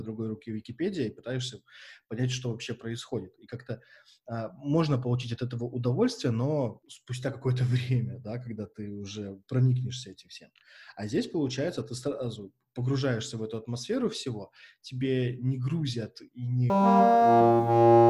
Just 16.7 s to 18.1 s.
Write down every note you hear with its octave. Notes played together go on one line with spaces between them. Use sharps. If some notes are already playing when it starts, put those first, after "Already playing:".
Already playing: G3
A#3
A#2
A#2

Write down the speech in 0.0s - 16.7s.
в другой руке Википедия и пытаешься понять, что вообще происходит. И как-то а, можно получить от этого удовольствие, но спустя какое-то время, да, когда ты уже проникнешься этим всем. А здесь, получается, ты сразу погружаешься в эту атмосферу всего, тебе не грузят и не